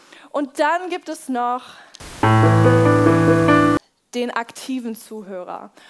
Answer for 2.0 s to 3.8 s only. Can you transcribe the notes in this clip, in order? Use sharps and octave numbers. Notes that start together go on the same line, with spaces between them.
A2
E3
B3
D4
E3
E3
D4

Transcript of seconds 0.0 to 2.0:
Und dann gibt es noch